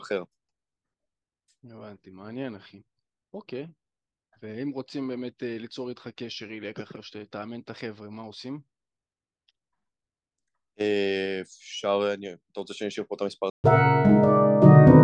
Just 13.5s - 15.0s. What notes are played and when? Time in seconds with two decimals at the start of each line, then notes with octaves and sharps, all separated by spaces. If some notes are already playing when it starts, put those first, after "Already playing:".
13.64 A#2 C#3 A#4 E5 F#5
14.05 G#3 D#4
14.23 D5
14.62 B2 D3 F#3 D#4 F#4 D#5
14.87 D#3 B3 C4 D4 D#4 B4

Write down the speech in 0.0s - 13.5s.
אחר. הבנתי, מעניין אחי. אוקיי. ואם רוצים באמת אה, ליצור איתך קשר, איליה, ככה שתאמן את החבר'ה, מה עושים? אה, אפשר, אני, אתה רוצה שאני אשאיר פה את המספר